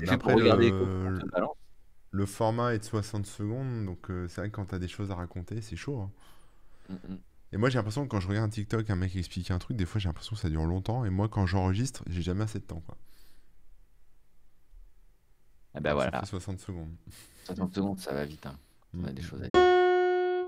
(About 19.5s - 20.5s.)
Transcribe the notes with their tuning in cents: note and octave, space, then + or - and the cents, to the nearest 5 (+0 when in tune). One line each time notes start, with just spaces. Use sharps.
F#4 -40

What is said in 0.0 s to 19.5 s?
C'est Mais fait pour après, regarder le, le format est de 60 secondes, donc euh, c'est vrai que quand t'as des choses à raconter, c'est chaud. hein. Et moi, j'ai l'impression que quand je regarde un TikTok, un mec explique un truc, des fois, j'ai l'impression que ça dure longtemps. Et moi, quand j'enregistre, j'ai jamais assez de temps, quoi. Ah bah ça voilà, fait 60 secondes. 60 secondes, ça va vite. hein. On a Mm, des mm, choses à mm.